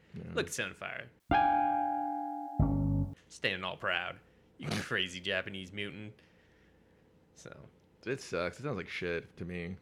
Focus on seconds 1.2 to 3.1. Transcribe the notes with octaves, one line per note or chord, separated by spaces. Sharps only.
D4 F5 G5 G#5
G1 C#4